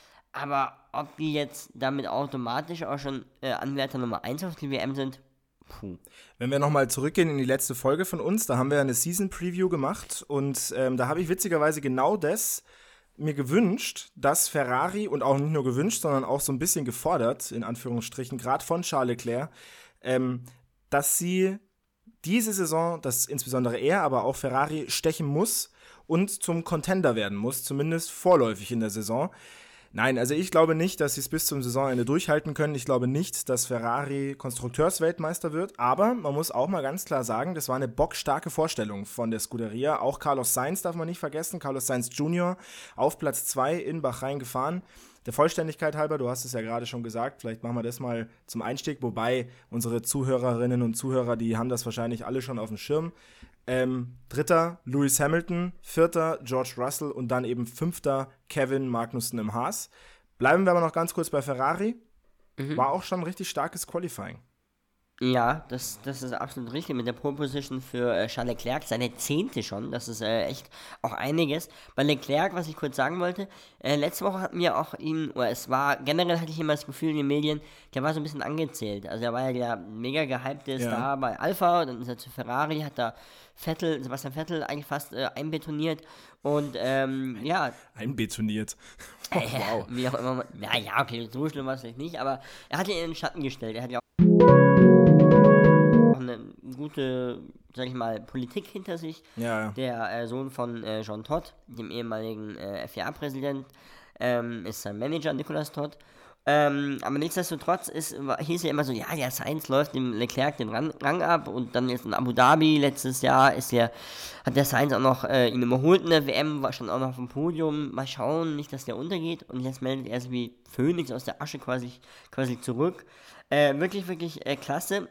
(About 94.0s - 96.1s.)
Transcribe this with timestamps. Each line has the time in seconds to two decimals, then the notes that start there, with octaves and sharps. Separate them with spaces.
94.19 F3 G#3
94.40 B4
94.48 C#3 C#5
94.77 F#3 A#3
95.07 D#3
95.20 C#5
95.31 G#3 B4
95.44 C#5
95.64 D#3 B4
95.93 A#3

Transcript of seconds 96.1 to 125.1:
auch eine gute, sag ich mal, Politik hinter sich. Ja. Der äh, Sohn von äh, John Todd, dem ehemaligen äh, FIA-Präsident, ähm, ist sein Manager, Nicolas Todd. Ähm, aber nichtsdestotrotz ist, hieß ja immer so, ja, der Sainz läuft dem Leclerc den Rang, ab und dann jetzt in Abu Dhabi letztes Jahr ist der, hat der Sainz auch noch äh, ihn überholt in der WM, war schon auch noch auf dem Podium. Mal schauen, nicht, dass der untergeht und jetzt meldet er sich wie Phönix aus der Asche quasi, quasi zurück. Äh, wirklich, wirklich äh, klasse.